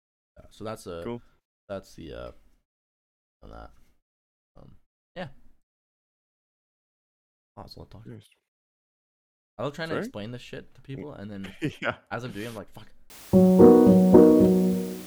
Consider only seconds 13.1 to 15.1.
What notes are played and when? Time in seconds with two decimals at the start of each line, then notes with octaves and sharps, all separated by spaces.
13.33 F#3
13.59 B3 D#4 F#4 A#4
13.86 F#3
14.13 B3 D#4 F#4 A#4
14.40 F#3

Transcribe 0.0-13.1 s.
Yeah, so that's a cool. That's the uh on that. Um, yeah. Oh, so let's talk. Nice. I love trying Sorry? to explain this shit to people, and then yeah. as I'm doing, I'm like, fuck.